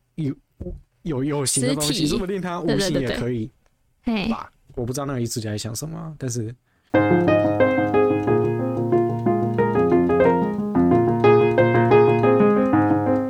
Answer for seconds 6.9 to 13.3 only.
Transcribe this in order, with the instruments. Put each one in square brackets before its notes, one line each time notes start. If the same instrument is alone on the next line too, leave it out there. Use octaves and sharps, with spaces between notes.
[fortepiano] G#2 C5
F3
G#2 D#5
G#2
C4 C5
G#2
C4 G#4
G#2
A#2 G#4
A#2
C4
A#2
A#2 F4
A#2
G#3 F4
A#2
G#3 A#4
F2 G#4
F2 F4
F2 G#4
C5
F2 A#4
G#3
G#3
F2
A#2 F4
A#2
A#2 G#4
A#2
A#2 C5
A#2
A#2 G#4
A#2
C4 G#4
G#3
C4
G#2
G#2
C4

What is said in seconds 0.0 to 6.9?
有有有形的东西，说不定它无形也可以。对对对对吧？我不知道那个艺术家在想什么，但是